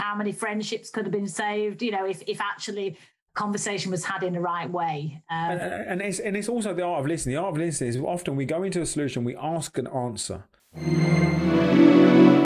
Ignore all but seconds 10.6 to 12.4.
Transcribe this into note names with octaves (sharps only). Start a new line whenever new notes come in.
E2 D#3 F3 C7
C#3 F#3 B3 D4 E4 F#4